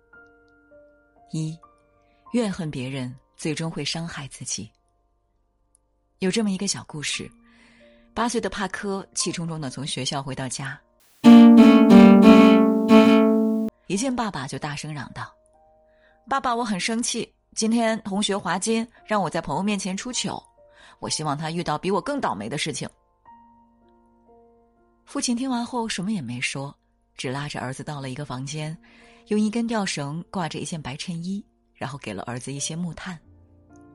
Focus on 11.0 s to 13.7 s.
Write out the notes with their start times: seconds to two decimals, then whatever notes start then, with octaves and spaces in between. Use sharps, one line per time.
11.24 A#3 D4
11.57 A3 C#4
11.90 G3 A#3
12.23 A3 C#4
12.89 A3 C#4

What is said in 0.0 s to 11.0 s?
一，怨恨别人，最终会伤害自己。有这么一个小故事：八岁的帕科气冲冲的从学校回到家，